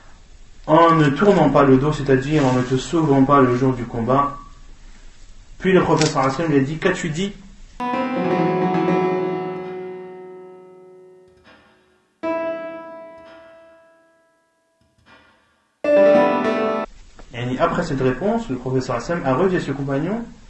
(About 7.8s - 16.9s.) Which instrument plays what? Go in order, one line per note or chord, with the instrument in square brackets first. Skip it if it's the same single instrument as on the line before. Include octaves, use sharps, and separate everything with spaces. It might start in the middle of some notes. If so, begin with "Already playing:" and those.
Already playing: [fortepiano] B3
C4
F#3
E3
F#3
E3
F#3
E3
F#3
E4
D4
G3
A3
B3
A3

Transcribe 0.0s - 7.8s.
en ne tournant pas le dos, c'est-à-dire en ne te sauvant pas le jour du combat, puis le professeur Hassan lui a dit Qu'as-tu dit?